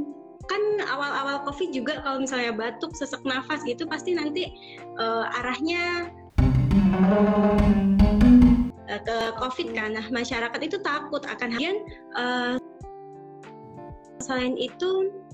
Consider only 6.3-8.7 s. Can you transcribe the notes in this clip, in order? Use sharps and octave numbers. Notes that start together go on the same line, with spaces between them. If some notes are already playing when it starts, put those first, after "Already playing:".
C3
D3
G3
F#3
F3
F#3
G3
G#3
G3
G#3
G3
G#3
G3
G#3
G3
G#3
B3
A#3